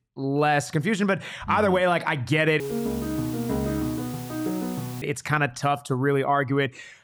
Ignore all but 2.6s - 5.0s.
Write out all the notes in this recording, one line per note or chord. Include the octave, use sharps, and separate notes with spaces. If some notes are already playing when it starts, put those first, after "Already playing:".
Already playing: C#3
A#3
C#2
D#4
B2
A#3
C#2
D#4
B2
B3
B2
D#4
F#3
B3
B2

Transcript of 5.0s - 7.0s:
It's kind of tough to really argue it.